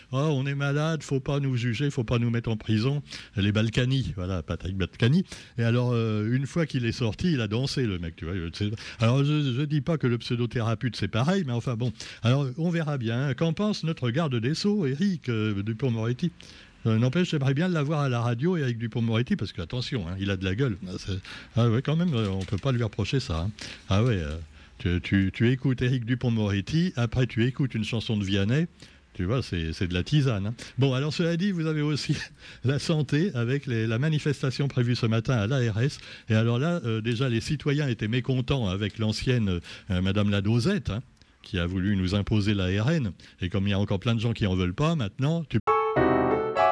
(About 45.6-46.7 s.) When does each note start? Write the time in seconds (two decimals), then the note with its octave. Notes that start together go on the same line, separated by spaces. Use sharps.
45.67 A4 G#5 C#6 E6
45.96 E1 C3 D#4 E4 F#4 G4
46.31 A4
46.56 C#5 E5 F#5 G#5 D6